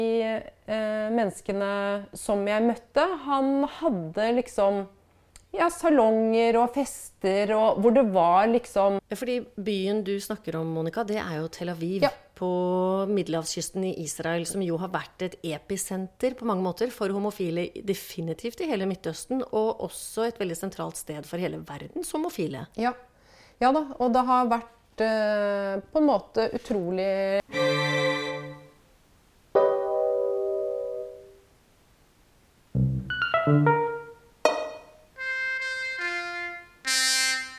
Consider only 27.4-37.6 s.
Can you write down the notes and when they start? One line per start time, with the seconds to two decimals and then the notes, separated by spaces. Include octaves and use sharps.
27.54 D3 C5 D6 B6
29.55 G4 B4 C#5 D#5
32.75 C2
33.10 F#6
33.22 F6
33.34 E5
33.47 D3
33.66 A#4
34.45 D#5
35.19 C5
35.60 C5
35.99 F4
36.86 C4